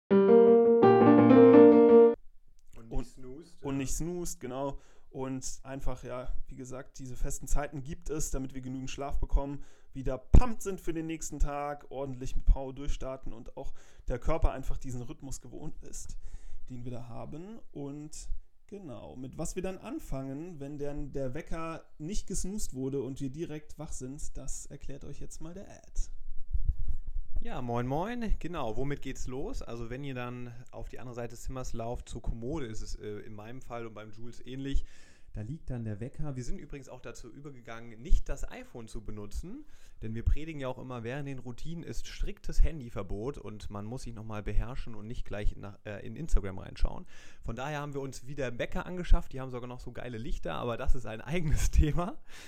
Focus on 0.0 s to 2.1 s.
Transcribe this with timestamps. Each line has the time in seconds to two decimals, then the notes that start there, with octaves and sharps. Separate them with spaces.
0.11 G3
0.28 A#3
0.47 A#3
0.65 A#3
0.82 A#2 G4
1.01 A#2
1.06 D4
1.18 A#2
1.30 C4
1.36 A#3
1.53 A#3 D4
1.72 A#3
1.89 A#3